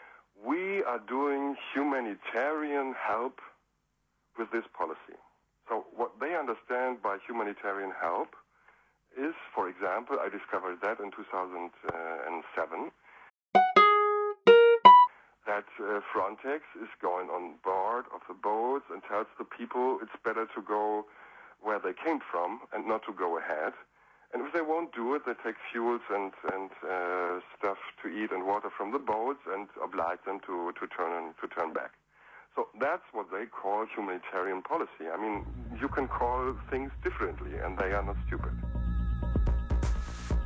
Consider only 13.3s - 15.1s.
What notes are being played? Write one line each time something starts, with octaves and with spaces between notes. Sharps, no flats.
F#5
G#4
A#4
B5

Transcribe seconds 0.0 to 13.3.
we are doing humanitarian help with this policy. So what they understand by humanitarian help is, for example, I discovered that in 2007,